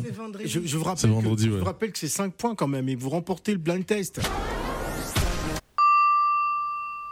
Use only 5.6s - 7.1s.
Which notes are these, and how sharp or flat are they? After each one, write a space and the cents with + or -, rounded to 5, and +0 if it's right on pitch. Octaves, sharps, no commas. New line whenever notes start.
D6 +5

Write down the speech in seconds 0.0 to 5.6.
C'est vendredi. Je, je vous rappelle C'est vendredi, que, je ouais. vous rappelle que c'est 5 points quand même et vous remportez le blind test.